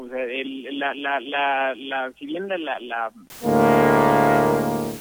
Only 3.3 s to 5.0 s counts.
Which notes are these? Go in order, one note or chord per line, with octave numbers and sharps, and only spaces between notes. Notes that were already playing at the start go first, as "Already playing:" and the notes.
D2 A2 G#3 A#3